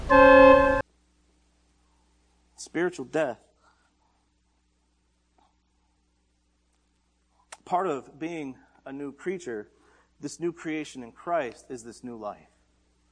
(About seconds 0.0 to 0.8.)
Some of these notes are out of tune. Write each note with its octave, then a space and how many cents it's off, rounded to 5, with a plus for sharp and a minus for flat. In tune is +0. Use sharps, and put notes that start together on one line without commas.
C#4 +0 C5 +0 A5 -40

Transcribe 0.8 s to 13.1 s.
Spiritual death. Part of being a new creature, this new creation in Christ, is this new life.